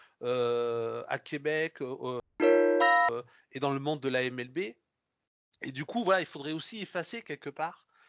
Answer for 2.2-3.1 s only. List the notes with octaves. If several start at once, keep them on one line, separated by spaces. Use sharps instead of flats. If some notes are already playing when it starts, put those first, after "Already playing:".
D#4 F4 A#4 C#5
F5 B5 E6 A#6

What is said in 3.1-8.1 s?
et dans le monde de la MLB. Et du coup, voilà, il faudrait aussi effacer quelque part